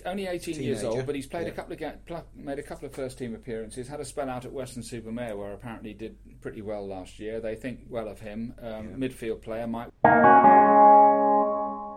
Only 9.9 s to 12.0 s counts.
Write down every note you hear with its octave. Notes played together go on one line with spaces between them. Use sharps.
A#3 D#4
C#4 F#4
G#3 C#4